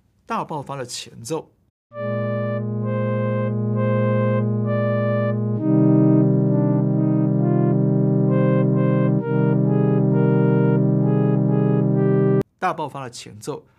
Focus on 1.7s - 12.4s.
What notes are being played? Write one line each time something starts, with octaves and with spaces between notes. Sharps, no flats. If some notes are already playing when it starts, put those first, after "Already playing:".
A#2 G#3 D5
C5
C5
D5
C3 D#3 G3 D#4
D4
D#4
F4
C5
C5
C3 D#3 G3 A#4
G#4
A#4
G#4
G#4
G4